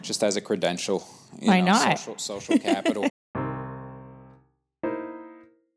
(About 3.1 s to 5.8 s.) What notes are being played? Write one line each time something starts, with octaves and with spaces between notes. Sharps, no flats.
C2 D#3 C4
A#3 D#4 E4 C5